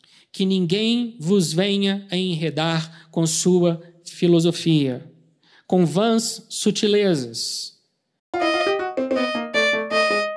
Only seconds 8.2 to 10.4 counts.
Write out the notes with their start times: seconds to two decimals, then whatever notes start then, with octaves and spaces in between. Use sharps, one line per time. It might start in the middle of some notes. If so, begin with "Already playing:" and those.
8.34 F4
8.41 E4 D#5
8.54 F4
8.67 G4
8.79 F#4
8.97 C4
9.11 C4
9.16 B3 D#5
9.35 A#3
9.54 A3 D5
9.73 A3
9.91 A3 D#5
10.10 G#3